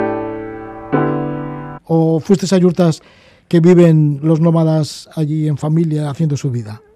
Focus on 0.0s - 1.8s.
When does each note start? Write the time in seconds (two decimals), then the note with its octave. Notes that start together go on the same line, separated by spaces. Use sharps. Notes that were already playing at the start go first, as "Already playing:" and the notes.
Already playing: A2 A3 D4 G4
0.92 D3 B3 E4 G4